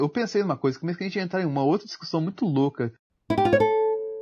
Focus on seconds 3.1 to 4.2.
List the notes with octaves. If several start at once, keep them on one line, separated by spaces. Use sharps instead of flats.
E4
G4
F4
C#5
A4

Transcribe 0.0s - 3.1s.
Eu pensei numa coisa, mas que a gente entrar em uma outra discussão muito louca.